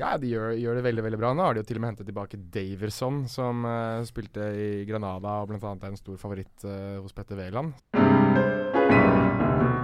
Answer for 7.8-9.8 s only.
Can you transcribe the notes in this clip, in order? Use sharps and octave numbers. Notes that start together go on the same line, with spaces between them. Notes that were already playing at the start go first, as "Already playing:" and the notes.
G2 C3 G3 G#3
C5
C#4 F4 G#4 B4
B1 F#2 A#2 G3 B6 D#7
F1 D2
B2